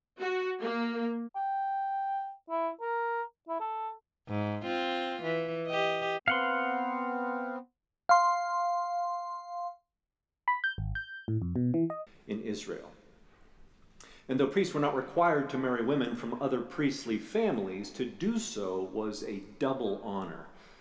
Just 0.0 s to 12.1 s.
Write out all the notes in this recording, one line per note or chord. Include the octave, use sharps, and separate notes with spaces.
F#4
A#3
G5
E4
A#4
E4
A4
G#2
C4 F4
E3
G4 D#5
B3 C4 F5 F#5 C6
F5 C6
B5
G6
G#1
G6
A2
F2
B2
E3
D#5